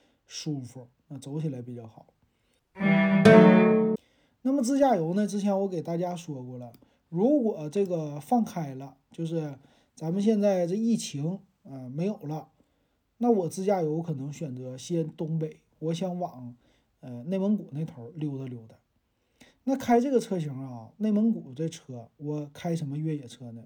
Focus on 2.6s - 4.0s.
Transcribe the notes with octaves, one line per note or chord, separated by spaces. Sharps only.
E3 G3
D#3 F#3 A3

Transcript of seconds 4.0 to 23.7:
那么自驾游呢，之前我给大家说过了，如果这个放开了，就是咱们现在这疫情啊没有了，那我自驾游可能选择先东北。我想往，呃，内蒙古那头溜达溜达。那开这个车型啊，内蒙古这车，我开什么越野车呢？